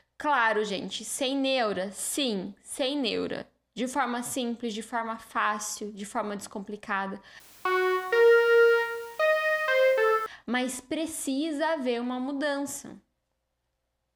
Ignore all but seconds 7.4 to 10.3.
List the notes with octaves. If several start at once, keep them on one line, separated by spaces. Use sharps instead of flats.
F#4
A#4
D#5
C5
A4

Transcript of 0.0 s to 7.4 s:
Claro, gente, sem neura, sim, sem neura. De forma simples, de forma fácil, de forma descomplicada.